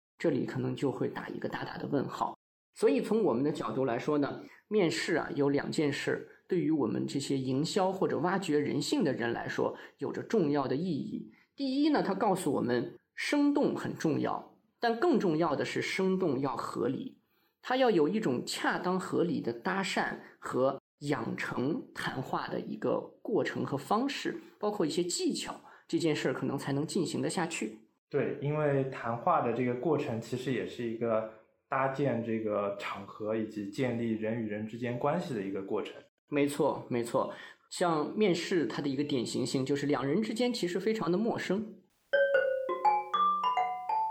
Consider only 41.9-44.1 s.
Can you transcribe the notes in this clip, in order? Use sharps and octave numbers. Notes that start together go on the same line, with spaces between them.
C#5
C5
F#4
G#5
D6
B5
F#5
A5